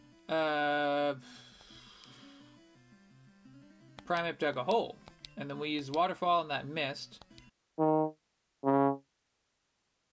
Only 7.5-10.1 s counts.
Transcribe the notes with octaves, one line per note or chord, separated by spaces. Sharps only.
D#3
C#3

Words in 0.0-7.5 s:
Uh... Primeape dug a hole. And then we use Waterfall and that mist.